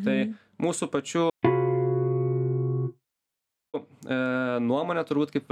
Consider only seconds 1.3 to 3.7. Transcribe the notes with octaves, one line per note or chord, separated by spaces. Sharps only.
C3 F4 F#4 G#4 F5 B5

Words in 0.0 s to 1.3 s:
tai mhm. mūsų pačių